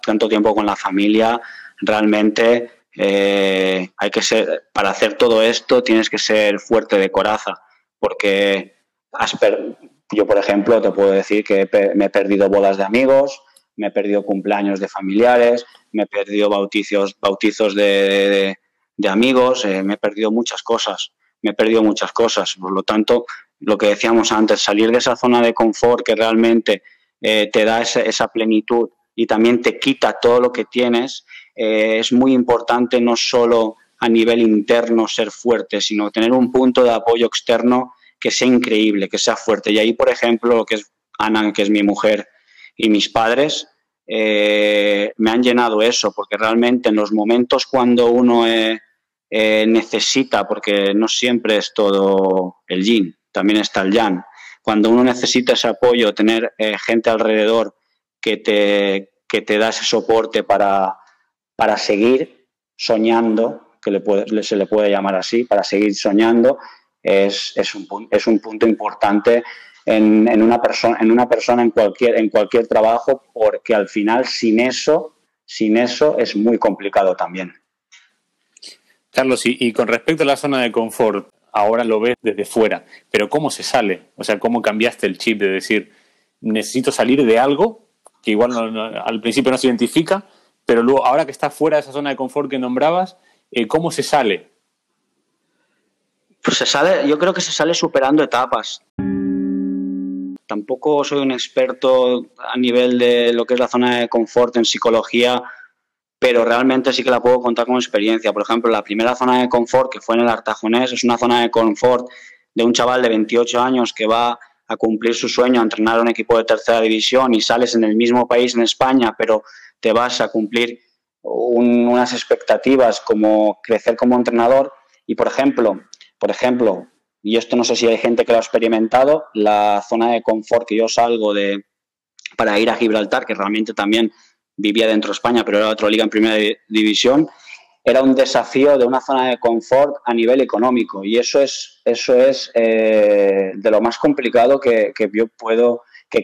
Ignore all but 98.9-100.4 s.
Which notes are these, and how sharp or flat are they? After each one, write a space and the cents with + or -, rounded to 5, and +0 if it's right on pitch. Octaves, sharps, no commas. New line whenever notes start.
G3 +0 C#4 +0